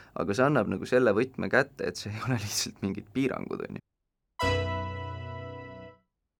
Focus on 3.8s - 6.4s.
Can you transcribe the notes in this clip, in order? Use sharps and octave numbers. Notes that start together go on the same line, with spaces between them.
B1 F#2 B4 E5 B5